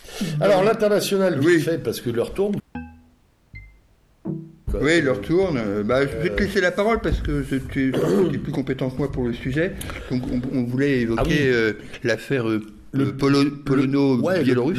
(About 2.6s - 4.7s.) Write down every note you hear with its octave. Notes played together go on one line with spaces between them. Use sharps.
E2 B3 G#5 G6 E7
G#1 C7
D#3 F#3 A3 E4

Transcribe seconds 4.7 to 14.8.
Quoi. Oui, leur tourne. Bah, je vais te laisser la parole parce que tu es plus compétent que moi pour le sujet. Donc on, voulait évoquer ah euh, l'affaire le, polono-biélorusse.